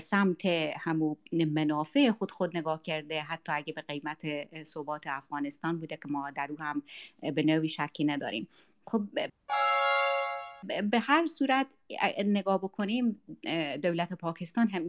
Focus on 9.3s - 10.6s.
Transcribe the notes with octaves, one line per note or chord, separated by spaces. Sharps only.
C#5 F5 G#5 E6